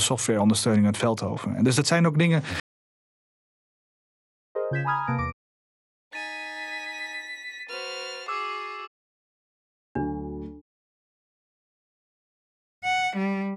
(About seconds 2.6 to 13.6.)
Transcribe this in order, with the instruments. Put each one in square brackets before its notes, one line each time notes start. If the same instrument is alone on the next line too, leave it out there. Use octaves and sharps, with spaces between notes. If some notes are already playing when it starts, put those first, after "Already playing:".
[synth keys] G#4 A#4 C5 D#5
C#3 F4 G6 G#6 B6 E7
G#5 A#5 B5 D#6 F6 G#6
C3 A#3 B4 A5 A#6 D7
E2 D6 A#6 D7
[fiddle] D#4 G#5 [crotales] A6 D#7 [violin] B6
[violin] F#4 B4 [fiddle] C5 F6
[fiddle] F#4 G#4 [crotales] D6 E6 [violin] C7
[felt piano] D2 F#3 [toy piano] D4
[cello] F#5
G3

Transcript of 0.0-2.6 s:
softwareondersteuning uit Veldhoven. En dus dat zijn ook dingen,